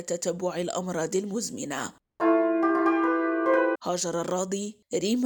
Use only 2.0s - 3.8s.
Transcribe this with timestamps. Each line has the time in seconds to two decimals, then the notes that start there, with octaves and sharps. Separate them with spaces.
2.20 A3 E4 F4
2.63 G4
2.75 F4
2.86 G4
3.03 B4
3.46 C5
3.54 B4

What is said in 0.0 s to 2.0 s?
تتبع الأمراض المزمنة.